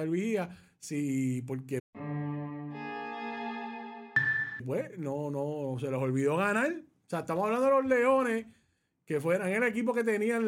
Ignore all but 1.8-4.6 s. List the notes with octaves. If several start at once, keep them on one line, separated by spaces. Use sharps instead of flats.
D3
A#3 G#4 A5
A6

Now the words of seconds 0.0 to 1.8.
del vigía, sí, porque